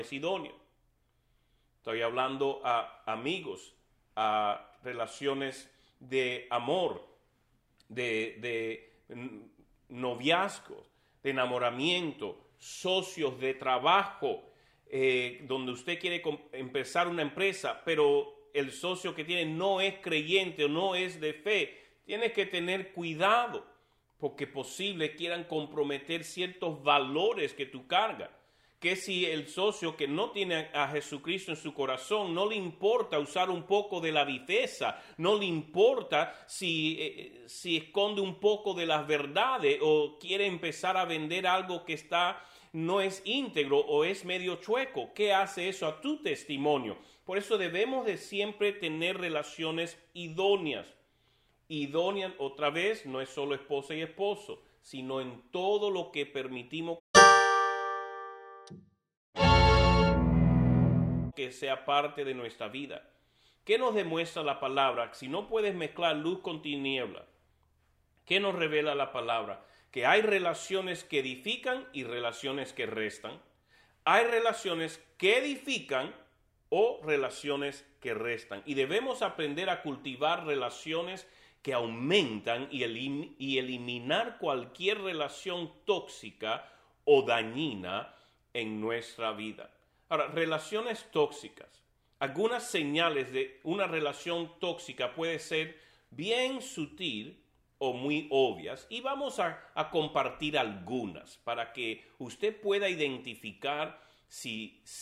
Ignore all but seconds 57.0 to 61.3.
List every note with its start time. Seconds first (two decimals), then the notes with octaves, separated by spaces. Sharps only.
57.15 G4 A#4 D5
59.38 B1 F2 F3 A4 C#5 F6
60.02 B1 E2